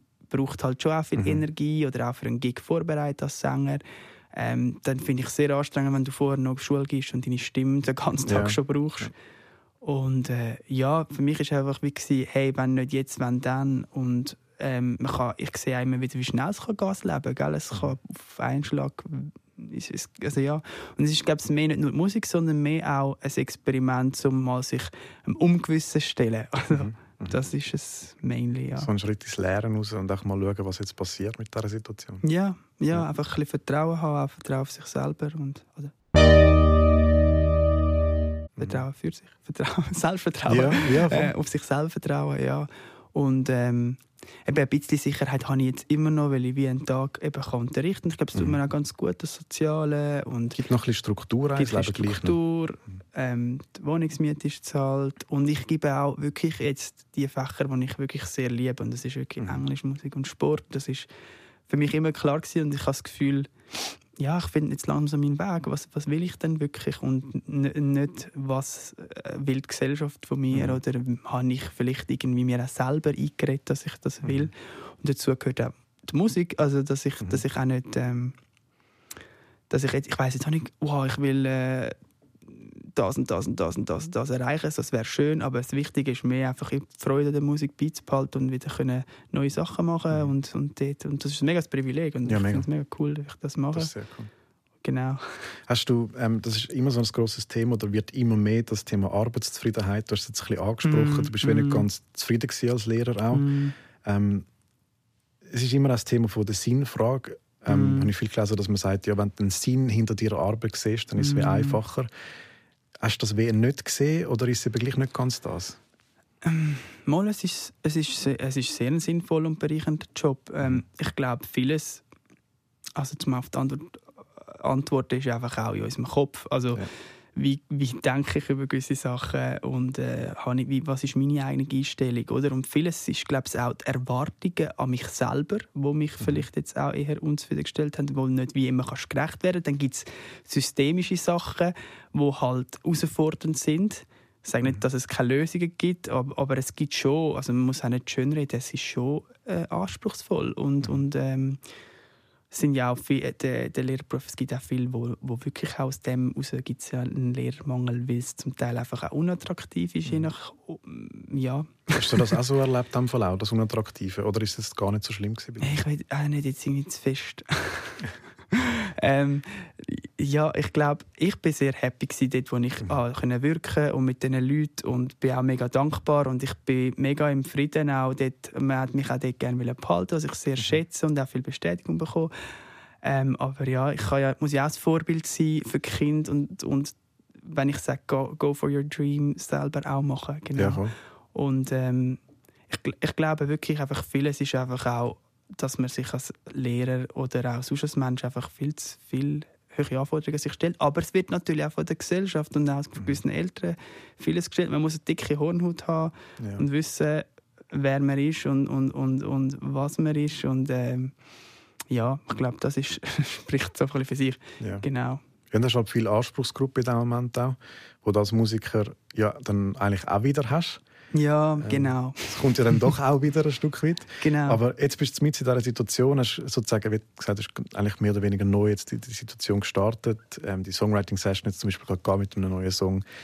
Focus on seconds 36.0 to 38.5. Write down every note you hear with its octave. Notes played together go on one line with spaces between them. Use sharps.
D#2 D5 D#5